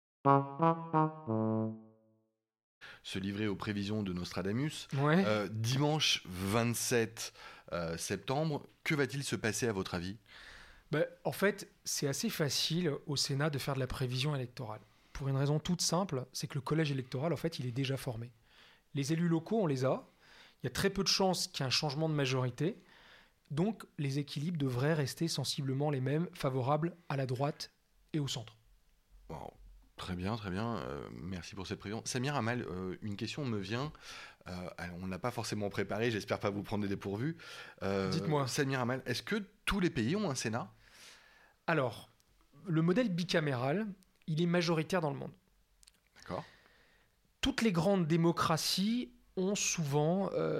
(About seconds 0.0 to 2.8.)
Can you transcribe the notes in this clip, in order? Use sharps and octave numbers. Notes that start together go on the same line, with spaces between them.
C#3
E3
D#3
A2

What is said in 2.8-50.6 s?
se livrer aux prévisions de Nostradamus. dimanche 27 septembre, que va-t-il se passer à votre avis? Ben, En fait, c'est assez facile au Sénat de faire de la prévision électorale. Pour une raison toute simple, c'est que le collège électoral, en fait, il est déjà formé. Les élus locaux, on les a. Il y a très peu de chances qu'il y ait un changement de majorité. Donc les équilibres devraient rester sensiblement les mêmes, favorables à la droite et au centre. Très bien, très bien. Euh, merci pour cette prévision. Samir Amal, euh, une question me vient. Euh, on n'a pas forcément préparé, j'espère pas vous prendre des dépourvus. Dites-moi. Samir Amal, est-ce que tous les pays ont un Sénat? Alors, le modèle bicaméral, il est majoritaire dans le monde. D'accord. Toutes les grandes démocraties ont souvent